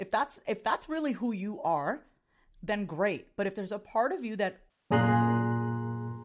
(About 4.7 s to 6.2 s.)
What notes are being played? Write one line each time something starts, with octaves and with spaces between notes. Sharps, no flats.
F#2 A#2 G#4 A#5 C6 F#6